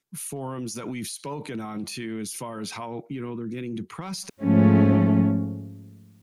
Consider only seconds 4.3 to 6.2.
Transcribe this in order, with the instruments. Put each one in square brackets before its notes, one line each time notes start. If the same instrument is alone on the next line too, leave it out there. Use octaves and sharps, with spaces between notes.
[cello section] G#2 F3 A3 C#4